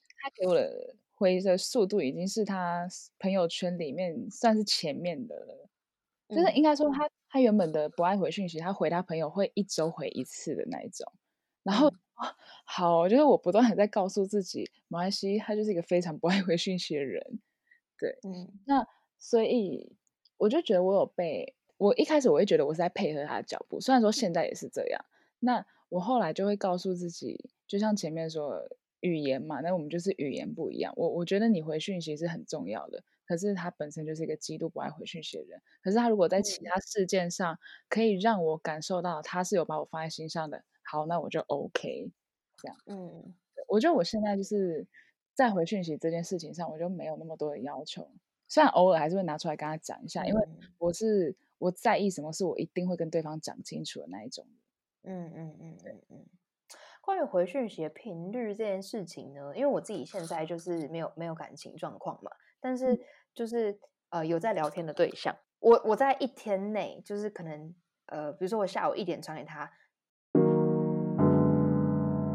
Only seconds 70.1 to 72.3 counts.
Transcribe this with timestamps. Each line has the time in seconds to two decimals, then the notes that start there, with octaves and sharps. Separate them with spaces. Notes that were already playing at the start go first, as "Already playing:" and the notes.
70.35 D#3 F#3 A#3
71.18 F#2 D3 G#3 B3